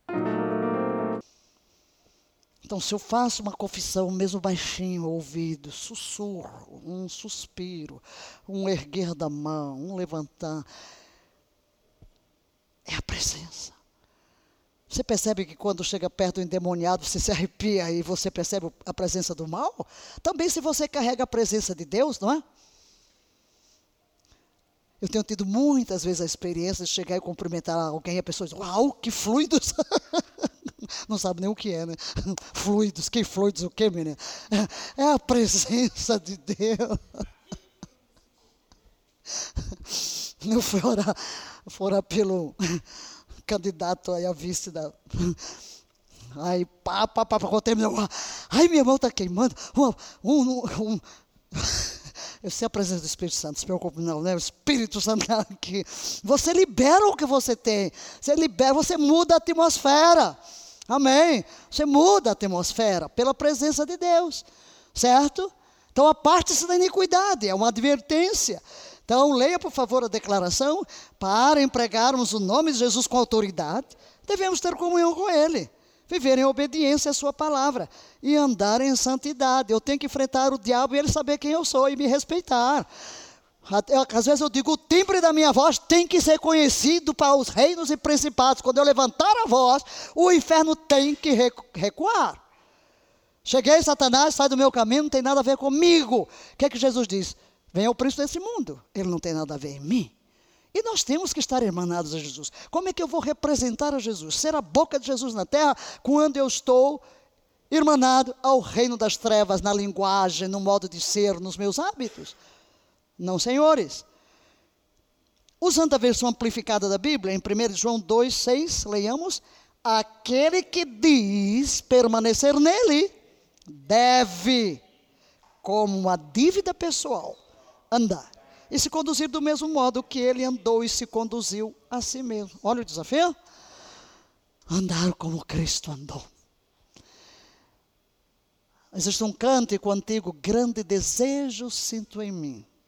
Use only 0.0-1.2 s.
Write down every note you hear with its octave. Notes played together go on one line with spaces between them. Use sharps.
F4
A#2 F#3 D#4
A3
A#3
A3
A#3
C4
A3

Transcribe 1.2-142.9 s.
Então, se eu faço uma confissão, mesmo baixinho, ouvido, sussurro, um suspiro, um erguer da mão, um levantar, é a presença. Você percebe que quando chega perto do endemoniado, você se arrepia e você percebe a presença do mal? Também se você carrega a presença de Deus, não é? Eu tenho tido muitas vezes a experiência de chegar e cumprimentar alguém e a pessoa diz, uau, que fluidos! não sabe nem o que é, né? Fluidos, que fluidos, o que, menina? É a presença de Deus. Eu fui orar, fui orar pelo candidato aí a vice da. Aí, pá, pá, pá, quando terminou, ai, minha mão está queimando. Um, um, um, eu sei a presença do Espírito Santo, se preocupe não, né? O Espírito Santo está aqui. Você libera o que você tem. Você libera, você muda a atmosfera. Amém. Você muda a atmosfera pela presença de Deus, certo? Então, aparte-se da iniquidade, é uma advertência. Então, leia, por favor, a declaração. Para empregarmos o nome de Jesus com autoridade, devemos ter comunhão com Ele, viver em obediência à Sua palavra e andar em santidade. Eu tenho que enfrentar o diabo e ele saber quem eu sou e me respeitar. Às vezes eu digo, o timbre da minha voz tem que ser conhecido para os reinos e principados. Quando eu levantar a voz, o inferno tem que recuar. Cheguei, Satanás, sai do meu caminho, não tem nada a ver comigo. O que é que Jesus diz? Venha o príncipe desse mundo. Ele não tem nada a ver em mim. E nós temos que estar hermanados a Jesus. Como é que eu vou representar a Jesus? Ser a boca de Jesus na terra quando eu estou irmanado ao reino das trevas, na linguagem, no modo de ser, nos meus hábitos? Não, senhores. Usando a versão amplificada da Bíblia, em 1 João 2, 6, leiamos: Aquele que diz permanecer nele, deve, como uma dívida pessoal, andar. E se conduzir do mesmo modo que ele andou e se conduziu a si mesmo. Olha o desafio. Andar como Cristo andou. Existe um cântico antigo, grande desejo sinto em mim